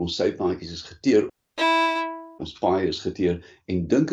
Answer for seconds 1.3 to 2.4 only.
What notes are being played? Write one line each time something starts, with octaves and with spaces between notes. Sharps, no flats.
E4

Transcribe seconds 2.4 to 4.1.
ons paaie is geteer en dink